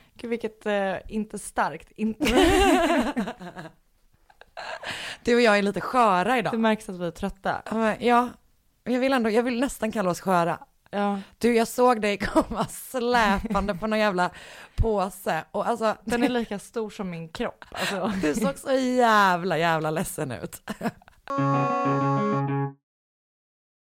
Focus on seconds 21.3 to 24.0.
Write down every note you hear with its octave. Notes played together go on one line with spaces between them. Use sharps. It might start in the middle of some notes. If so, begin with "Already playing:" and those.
Already playing: C#4
C#3
B3
B3
C#3
C#3
G#3
C#3
C#3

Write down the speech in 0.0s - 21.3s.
Gud vilket, eh, inte starkt, inte. Du och jag är lite sköra det idag. märks att vi är trötta. Ja, Ja, jag vill ändå, jag vill nästan kalla oss sköra. Ja, Du, jag såg dig komma släpande på någon jävla påse och alltså, den är lika stor som min kropp. Alltså. du såg så jävla, jävla ledsen ut.